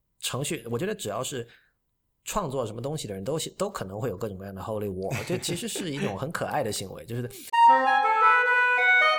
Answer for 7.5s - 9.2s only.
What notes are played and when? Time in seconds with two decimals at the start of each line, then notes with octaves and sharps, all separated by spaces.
7.53 A#5
7.68 C4
7.86 G#5
8.04 A4
8.21 B4
8.47 B4
8.78 F#5
9.01 D#5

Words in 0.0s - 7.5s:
程序，我觉得只要是。创作什么东西的人都都可能会有各种各样的 Holy War，这其实是一种很可爱的行为， 就是